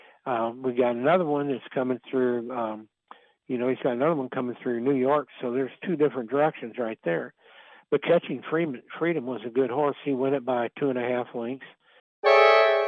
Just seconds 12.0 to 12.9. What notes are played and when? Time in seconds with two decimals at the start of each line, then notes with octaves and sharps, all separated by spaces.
12.24 G#4 A4 C#5 D5 E5 G5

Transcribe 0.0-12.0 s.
Um, we got another one that's coming through. Um, you know, he's got another one coming through New York. So there's two different directions right there. But catching freedom, freedom was a good horse. He won it by two and a half lengths.